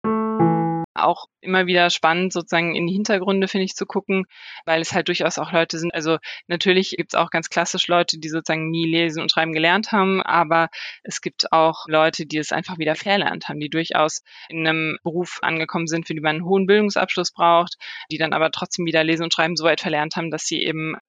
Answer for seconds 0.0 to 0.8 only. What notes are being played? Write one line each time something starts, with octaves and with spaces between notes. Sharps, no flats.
A3
E3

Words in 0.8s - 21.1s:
Auch immer wieder spannend, sozusagen in die Hintergründe, finde ich, zu gucken, weil es halt durchaus auch Leute sind. Also natürlich gibt es auch ganz klassisch Leute, die sozusagen nie lesen und schreiben gelernt haben, aber es gibt auch Leute, die es einfach wieder verlernt haben, die durchaus in einem Beruf angekommen sind, für die man einen hohen Bildungsabschluss braucht, die dann aber trotzdem wieder lesen und schreiben so weit verlernt haben, dass sie eben